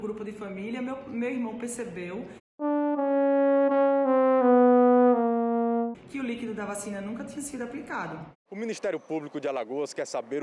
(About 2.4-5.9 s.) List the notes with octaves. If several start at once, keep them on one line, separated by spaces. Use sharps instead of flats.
D4
C#4
C#4
C4
B3
A#3